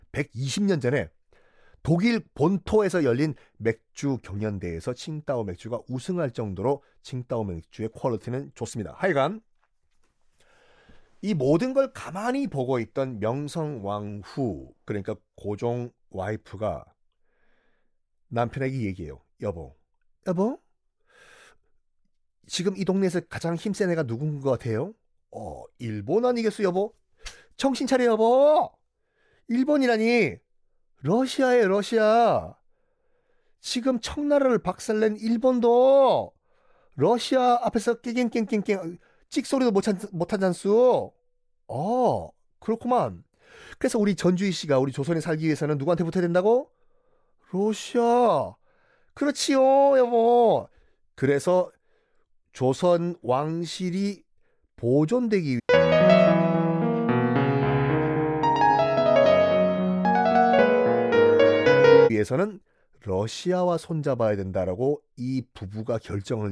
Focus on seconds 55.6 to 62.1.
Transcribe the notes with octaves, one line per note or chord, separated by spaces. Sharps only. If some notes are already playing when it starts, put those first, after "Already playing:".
B4
E2 C#5
D#5
F#3
E5
E3
E3
A#3
B2
C#3
C#2
D#3
D#3
C#3 A#5
A#5
G#5
C#3
E5
B3 E5
D#5
C#5
F#2 D#5
F#3
F#3
A#3 G#5
F#5
E5
A#3 F#5
C#5
G#3 B4
A#2
G#2 A#4
G#2 C#5
C#3 B4
A#4
C#4